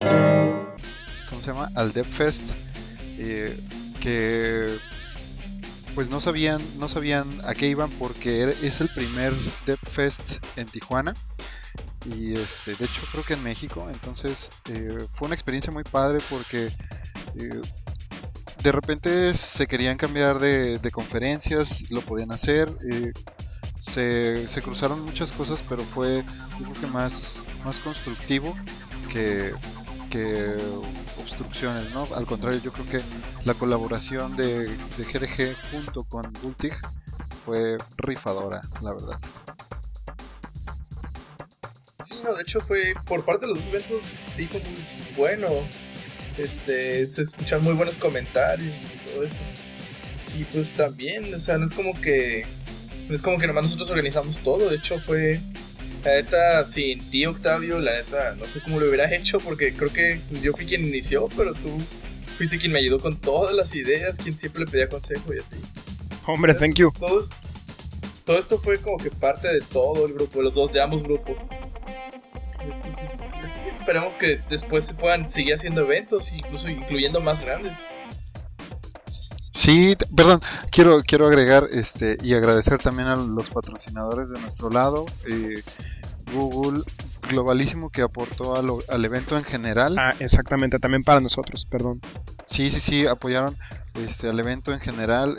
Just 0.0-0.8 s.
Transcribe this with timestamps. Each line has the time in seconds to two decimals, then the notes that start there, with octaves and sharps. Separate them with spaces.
0.01 G#2
0.06 G3
0.10 D#3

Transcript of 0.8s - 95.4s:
¿cómo se llama? Al DevFest, eh, que pues no sabían, no sabían a qué iban porque es el primer DevFest en Tijuana y este, de hecho creo que en México, entonces eh, fue una experiencia muy padre porque eh, de repente se querían cambiar de, de conferencias, lo podían hacer. eh, se, se cruzaron muchas cosas, pero fue yo creo que más, más constructivo que, que obstrucciones, ¿no? Al contrario, yo creo que la colaboración de, de GDG junto con Bultig fue rifadora, la verdad. Sí, no, de hecho fue por parte de los eventos, sí fue muy bueno. Este, se escuchan muy buenos comentarios y todo eso. Y pues también, o sea, no es como que no es como que nomás nosotros organizamos todo, de hecho fue la neta sin ti Octavio, la neta no sé cómo lo hubieras hecho porque creo que yo fui quien inició, pero tú fuiste quien me ayudó con todas las ideas, quien siempre le pedía consejo y así. Hombre, thank you. Todo, todo esto fue como que parte de todo el grupo, de los dos, de ambos grupos. Esto sí. Esperemos que después se puedan seguir haciendo eventos, incluso incluyendo más grandes. Sí, perdón, quiero, quiero agregar este y agradecer también a los patrocinadores de nuestro lado, eh, Google Globalísimo que aportó a lo- al evento en general. Ah, exactamente, también para nosotros, perdón. Sí, sí, sí, apoyaron este al evento en general.